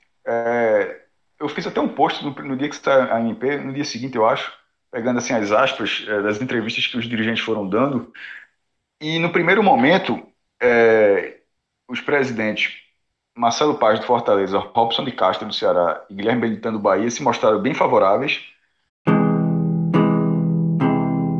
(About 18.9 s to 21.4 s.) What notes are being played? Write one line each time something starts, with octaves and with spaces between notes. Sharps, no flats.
E2 C3 E3 G#3
E2 C3 E3 G#3
E2 C3 E3 G#3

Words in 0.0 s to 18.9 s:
É, eu fiz até um post no, no dia que está a MP, no dia seguinte, eu acho, pegando assim as aspas é, das entrevistas que os dirigentes foram dando. E no primeiro momento, é, os presidentes Marcelo Paz do Fortaleza, Robson de Castro do Ceará e Guilherme Benitão do Bahia se mostraram bem favoráveis.